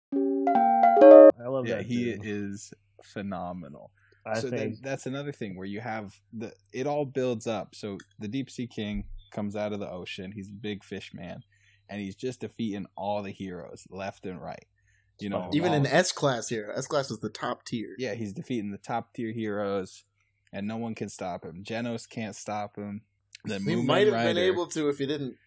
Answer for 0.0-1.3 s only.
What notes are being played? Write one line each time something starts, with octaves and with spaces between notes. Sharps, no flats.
C#4 G4
F5
A#3 G5
F5
D#4 G#4 C#5
D#5